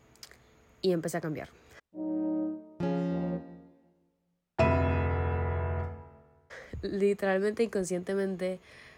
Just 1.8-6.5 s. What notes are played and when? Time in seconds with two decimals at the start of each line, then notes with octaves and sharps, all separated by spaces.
1.94 A2 F#3 D#4
2.80 C#3 F3 C#4
3.11 D#2
4.59 F1 D2 E5 B5 D#7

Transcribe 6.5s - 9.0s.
Literalmente, inconscientemente,